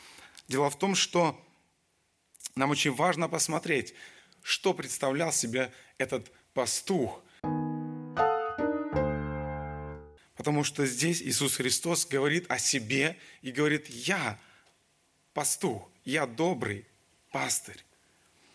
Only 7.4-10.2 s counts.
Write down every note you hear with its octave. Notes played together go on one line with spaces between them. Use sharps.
D#3 B3 G#5
A4 F5 F#5 A5 D#6 F#6
D4 D#4 A#4
D2 C5